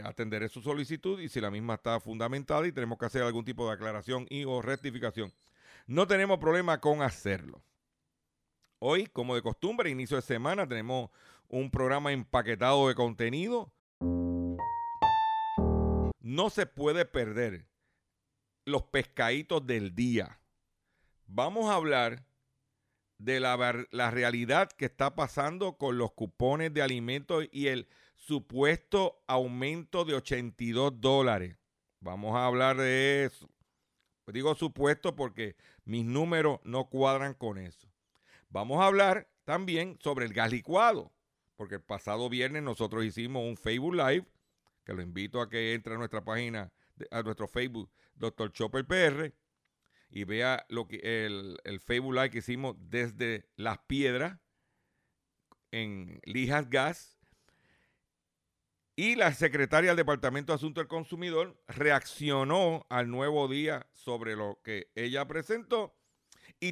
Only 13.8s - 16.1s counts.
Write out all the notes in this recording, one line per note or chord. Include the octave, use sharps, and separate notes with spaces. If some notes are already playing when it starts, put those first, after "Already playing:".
F2
A#5
A5
D#1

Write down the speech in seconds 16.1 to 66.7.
No se puede perder los pescaditos del día. Vamos a hablar de la, la realidad que está pasando con los cupones de alimentos y el supuesto aumento de 82 dólares. Vamos a hablar de eso. Digo supuesto porque mis números no cuadran con eso. Vamos a hablar también sobre el gas licuado, porque el pasado viernes nosotros hicimos un Facebook Live, que lo invito a que entre a nuestra página, a nuestro Facebook, Dr. Chopper PR, y vea lo que el, el Facebook Live que hicimos desde Las Piedras, en Lijas Gas, y la secretaria del Departamento de Asuntos del Consumidor reaccionó al nuevo día sobre lo que ella presentó y